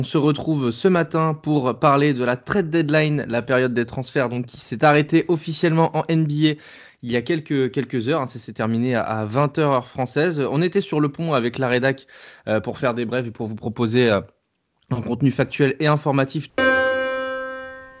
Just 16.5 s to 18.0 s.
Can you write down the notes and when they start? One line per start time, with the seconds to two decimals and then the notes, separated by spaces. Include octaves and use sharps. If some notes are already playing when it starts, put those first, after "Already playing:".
16.58 C4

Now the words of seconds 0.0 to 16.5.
se retrouve ce matin pour parler de la trade deadline, la période des transferts donc qui s'est arrêtée officiellement en NBA il y a quelques, heures. Hein, ça s'est terminé à, 20h heure française. On était sur le pont avec la rédac euh, pour faire des brèves et pour vous proposer euh, un contenu factuel et informatif